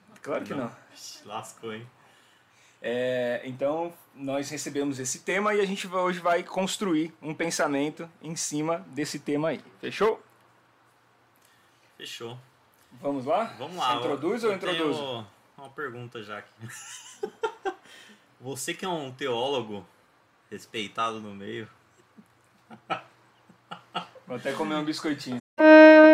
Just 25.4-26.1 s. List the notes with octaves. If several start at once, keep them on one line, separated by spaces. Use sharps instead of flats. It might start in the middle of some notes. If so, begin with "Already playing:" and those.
D#4